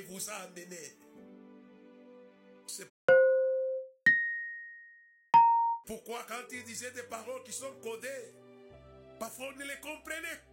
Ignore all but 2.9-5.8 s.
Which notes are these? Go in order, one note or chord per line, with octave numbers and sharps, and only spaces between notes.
C5
A#6
A#5